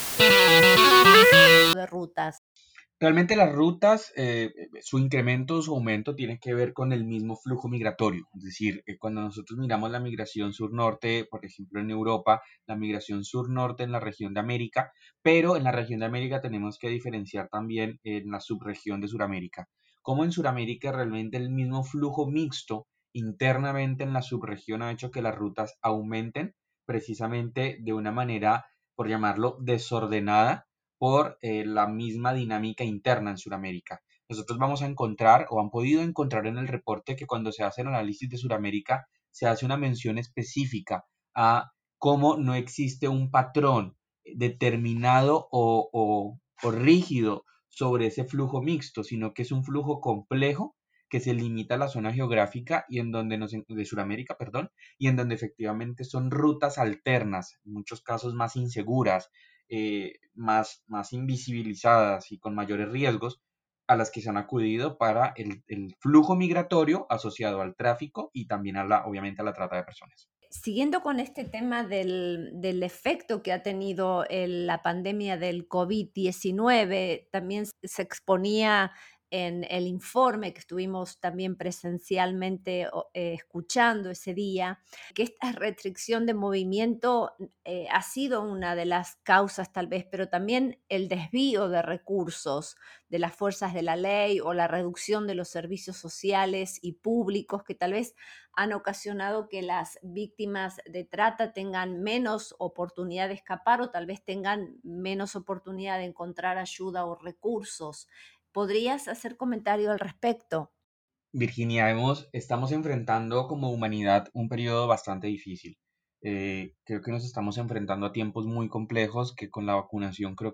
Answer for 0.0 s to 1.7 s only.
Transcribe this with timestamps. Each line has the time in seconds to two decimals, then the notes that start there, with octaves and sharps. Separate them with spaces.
0.20 A3 B4
0.30 G3
0.39 F#3
0.48 E3 B4
0.63 F#3
0.77 A3 F#4
0.84 C#4
0.91 B3 F#4
1.05 F#3 G4
1.14 G3 A4
1.23 B4
1.32 E3 C#5
1.47 B4